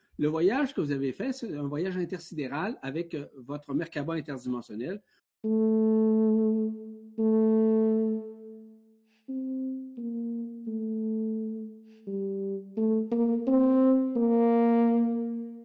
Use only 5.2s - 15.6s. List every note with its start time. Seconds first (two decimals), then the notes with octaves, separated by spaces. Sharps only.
5.45 A3
7.19 A3
9.29 C4
9.98 A#3
10.67 A3
12.07 G3
12.77 A3
13.12 A#3
13.47 C4
14.16 A#3